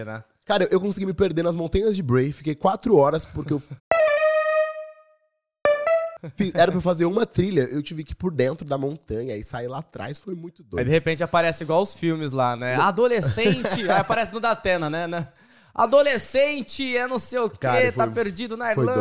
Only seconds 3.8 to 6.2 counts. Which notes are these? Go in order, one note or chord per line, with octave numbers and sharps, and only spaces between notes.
E5
D#5
D5
D#5
D5
E5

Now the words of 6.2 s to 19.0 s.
fiz- era pra eu fazer uma trilha. Eu tive que ir por dentro da montanha e sair lá atrás. Foi muito Aí doido. de repente aparece igual os filmes lá, né? Adolescente, aí aparece no Datena, né? né? Adolescente é não sei o quê, Cara, tá foi- perdido na Foi Irlanda.